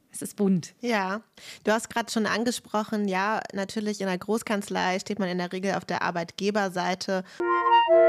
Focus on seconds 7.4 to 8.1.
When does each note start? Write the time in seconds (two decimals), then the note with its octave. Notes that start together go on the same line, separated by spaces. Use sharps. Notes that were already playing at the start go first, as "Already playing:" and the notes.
Already playing: F4 A#4
7.49 C6
7.64 C6
7.68 A#5
7.87 F4 A#4 E5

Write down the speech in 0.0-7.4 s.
Es ist bunt. Ja, du hast gerade schon angesprochen, ja, natürlich in der Großkanzlei steht man in der Regel auf der Arbeitgeberseite